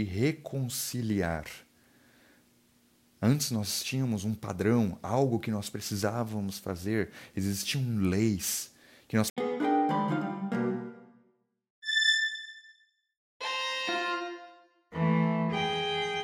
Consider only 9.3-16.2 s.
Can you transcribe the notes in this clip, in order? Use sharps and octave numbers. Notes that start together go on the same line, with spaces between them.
B3 G#4
D4 E4 G#4 A#4 G5
D#3 F3 G#3 C5 D5 B5
D3 F3 D#4 F4 F5
G3
B2 G3 A#3
A6
C5 A#5
F4
E3 A3
G#4 G5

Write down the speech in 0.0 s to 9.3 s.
reconciliar. Antes nós tínhamos um padrão, algo que nós precisávamos fazer, existiam leis que nós